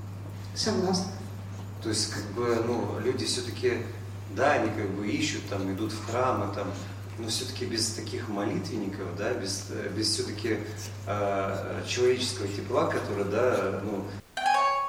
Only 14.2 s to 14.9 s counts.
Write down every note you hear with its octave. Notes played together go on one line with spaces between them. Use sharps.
G5
G#5
C#5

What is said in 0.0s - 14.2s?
Согласна. То есть, как бы, ну, люди все-таки да, они как бы ищут, там, идут в храмы, там, но все-таки без таких молитвенников, да, без, без все-таки э, человеческого тепла, который, да, ну,